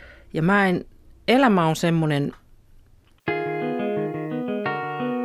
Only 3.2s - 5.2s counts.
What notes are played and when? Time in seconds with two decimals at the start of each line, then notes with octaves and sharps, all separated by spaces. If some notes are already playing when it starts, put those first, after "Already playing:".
3.28 D#3 F4 G#4
3.46 D#3
3.62 B3
3.79 G#3
3.96 D#3
4.14 D#3
4.31 B3
4.48 G#3
4.66 D3 F#4 A#4
4.83 D3
5.00 B3